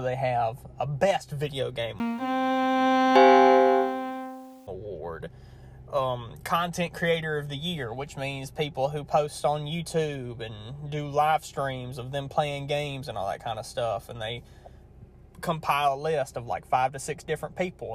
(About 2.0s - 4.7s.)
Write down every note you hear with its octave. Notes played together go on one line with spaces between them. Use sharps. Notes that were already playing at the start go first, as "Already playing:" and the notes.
Already playing: A#3
C4
G4 C5 F5 G#5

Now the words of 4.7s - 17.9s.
Award, um, Content Creator of the Year, which means people who post on YouTube and do live streams of them playing games and all that kind of stuff. And they compile a list of like five to six different people